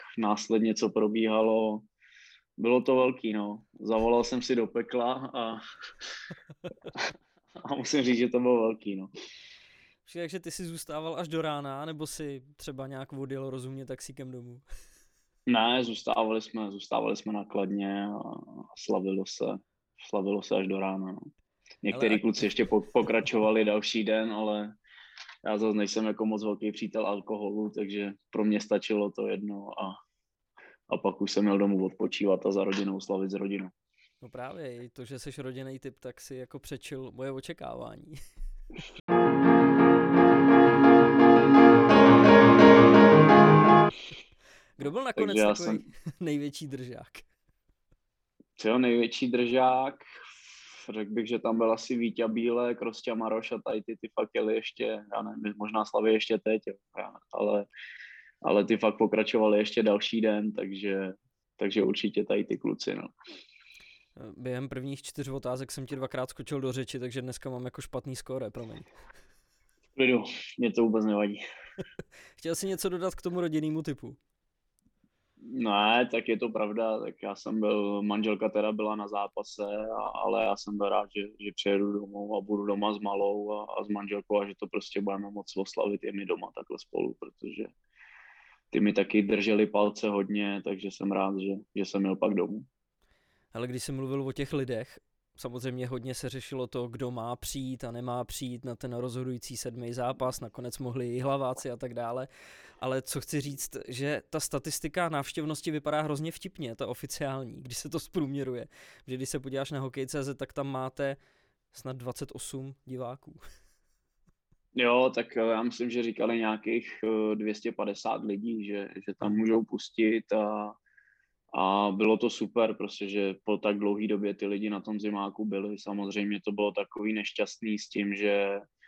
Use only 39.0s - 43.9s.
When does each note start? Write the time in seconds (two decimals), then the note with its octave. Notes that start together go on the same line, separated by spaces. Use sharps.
39.08 F3 A#3 F4 G#4
39.25 C#3
39.43 F3 A#3 F4 G#4
39.60 C#3
39.78 F3 A#3 F4 G#4
39.96 C#3
40.13 F3 A#3 F4 G#4
40.31 C#3
40.48 A#3 F4 G#4
40.66 C#3
40.83 A#3 F4 G#4
41.00 C#3
41.19 A#3 F4 G#4
41.36 C#3
41.54 A#3 F4 G#4
41.71 A#2
41.89 G#3 C#4 A#4
42.06 A#2
42.24 G#3 C#4 A#4
42.41 A#2
42.59 G#3 C#4 A#4
42.76 A#2
42.94 G#3 C#4 A#4
43.12 D#3
43.29 G#3 F4 G#4
43.47 D#3
43.64 G#3 F4 G#4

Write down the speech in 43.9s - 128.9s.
Kdo byl nakonec takový jsem... největší držák? Co největší držák? Řekl bych, že tam byl asi Vítě Bílek, Rostě Maroš a tady ty, ty fakt jeli ještě, já nevím, možná Slavy ještě teď, ale ale ty fakt pokračovali ještě další den, takže, takže určitě tady ty kluci. No. Během prvních čtyř otázek jsem ti dvakrát skočil do řeči, takže dneska mám jako špatný skóre, promiň. Klidu, mě to vůbec nevadí. Chtěl jsi něco dodat k tomu rodinnému typu? Ne, tak je to pravda, tak já jsem byl, manželka teda byla na zápase, a, ale já jsem byl rád, že, že přijedu domů a budu doma s malou a, a s manželkou a že to prostě budeme moc oslavit je mi doma takhle spolu, protože ty mi taky drželi palce hodně, takže jsem rád, že, že jsem měl pak domů. Ale když jsem mluvil o těch lidech, samozřejmě hodně se řešilo to, kdo má přijít a nemá přijít na ten rozhodující sedmý zápas, nakonec mohli i hlaváci a tak dále. Ale co chci říct, že ta statistika návštěvnosti vypadá hrozně vtipně, ta oficiální, když se to zprůměruje. Že když se podíváš na hokej.cz, tak tam máte snad 28 diváků. Jo, tak eh, já myslím, že říkali nějakých 250 eh, lidí, že, že tam můžou pustit a, a bylo to super, prostě, že po tak dlouhé době ty lidi na tom zimáku byli. Samozřejmě to bylo takový nešťastný s tím, že,